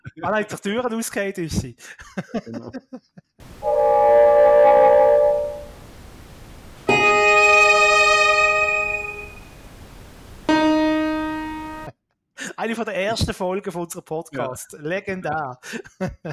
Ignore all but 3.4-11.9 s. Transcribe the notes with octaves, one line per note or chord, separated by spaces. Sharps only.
A#4 C5 D5 G#5
G#4 D#5 D#7
D#4